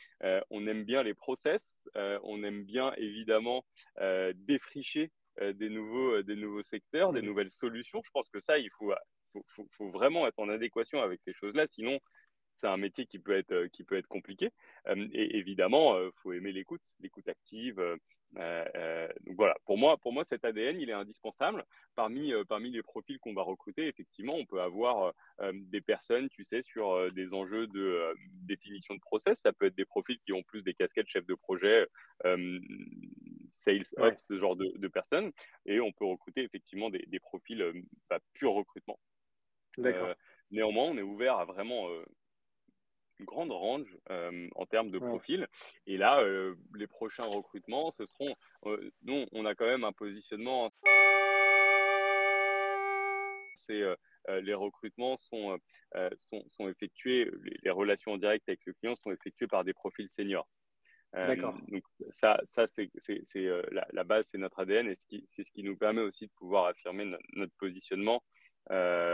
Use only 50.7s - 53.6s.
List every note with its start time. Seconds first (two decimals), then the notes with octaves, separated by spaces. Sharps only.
50.86 G4 D5 C#7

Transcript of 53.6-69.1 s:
C'est les recrutements sont, sont, sont, effectués, les, relations en direct avec le client sont effectuées par des profils seniors. D'accord. donc ça, ça c'est la, la, base, c'est notre ADN et c'est ce qui nous permet aussi de pouvoir affirmer notre positionnement